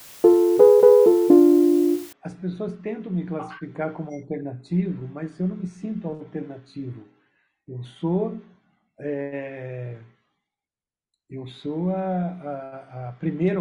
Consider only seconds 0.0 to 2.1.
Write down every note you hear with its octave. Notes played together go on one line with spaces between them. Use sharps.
F4 A4
G#4 B4
G#4 B4
F4 A4
D4 F4